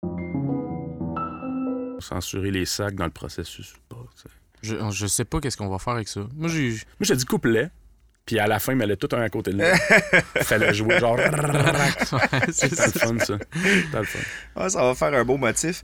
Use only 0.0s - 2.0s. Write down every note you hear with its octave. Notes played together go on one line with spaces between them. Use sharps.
F2
C7
C#3
B3
E2
E2
E6
C4
B4